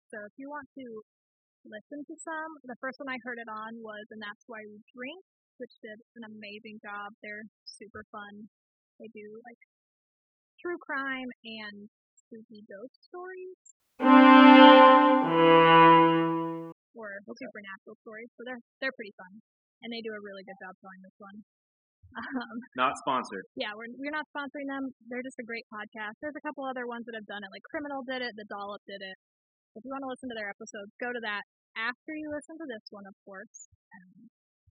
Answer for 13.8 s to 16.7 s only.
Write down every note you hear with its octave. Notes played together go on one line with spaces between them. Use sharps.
C4 D4
E3